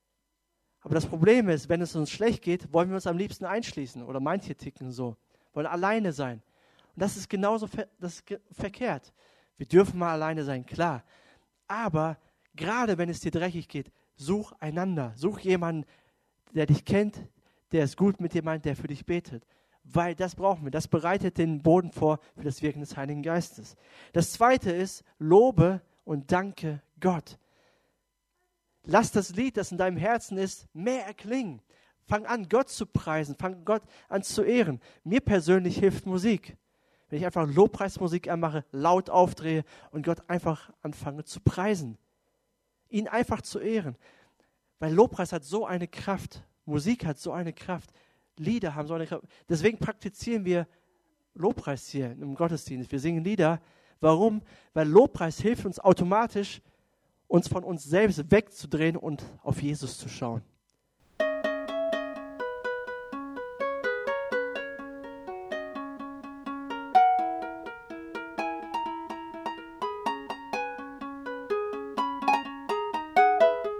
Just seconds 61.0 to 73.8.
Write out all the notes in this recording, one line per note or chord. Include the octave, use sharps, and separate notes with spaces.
C#4 D#5
C#4 D#5
C#4 E5
C#4 D#5
C#4
B4
B4
B4
C#4
B4
C#4 C#5
G#4 B4
A#4 C#5
C#4 B4
A#4 C#5
C#4
A#4
F#4
C#4 D#5
C#4
C#4
C#4
C#4
A#4
A#4 F#5
E4
A#4
A#4
E4
A#4
E4 G#5
E4
A#5
E4
E4 A#5
E4
A#5
A#4
G#4 B5
C#4 A#5
C#4 A#5
B4 G#5
C#4
C#4
B4
G#4
C#4
C#4 B5
C#4
G#5
A#5
C#4
G#4 A#5
D#4 A#5
G#4 F#5
B4 E5
G#4